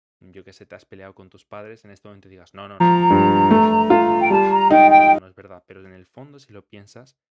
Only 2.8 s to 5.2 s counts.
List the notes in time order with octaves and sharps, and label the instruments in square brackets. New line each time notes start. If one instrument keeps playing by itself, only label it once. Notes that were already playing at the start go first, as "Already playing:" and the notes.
Already playing: [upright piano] F3 [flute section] A#5
[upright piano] G2
A3
F4
[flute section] G5
[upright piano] G3 [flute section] A5
[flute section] A#5
[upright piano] D#4 [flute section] G5
[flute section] G5